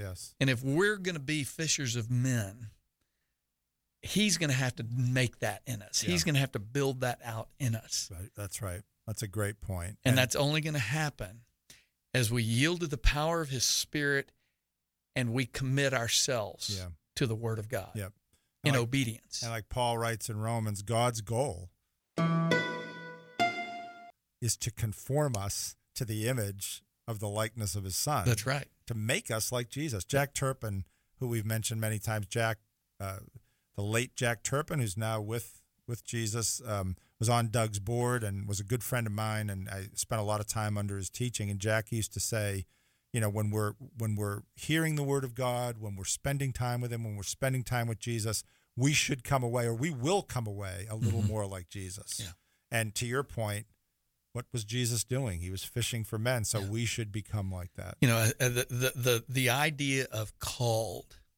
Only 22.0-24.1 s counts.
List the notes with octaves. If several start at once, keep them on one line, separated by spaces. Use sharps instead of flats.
E3
B4
F5